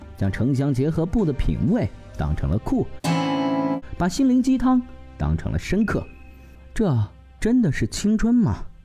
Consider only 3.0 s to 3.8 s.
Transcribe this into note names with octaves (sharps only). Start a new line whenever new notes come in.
A2 D3 E3 C4 C#4 E4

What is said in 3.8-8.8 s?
把心灵鸡汤当成了深刻。这真的是青春吗？